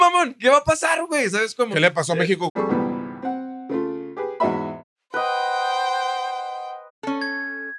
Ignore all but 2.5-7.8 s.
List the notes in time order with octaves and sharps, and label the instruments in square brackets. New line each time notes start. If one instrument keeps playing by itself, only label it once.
[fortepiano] F2 G3 G#4 A4 C#6
C#2 G#2 B2 E3 G3 B3
C4 F#5
C#3 A3 F4
G4 G#4 B4
E2 G#2 F#4 D#5 E5 B5
[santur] B4 D#5 [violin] C5 G5 [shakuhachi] F#5
[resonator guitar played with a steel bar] C#4 A4
[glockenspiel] G#6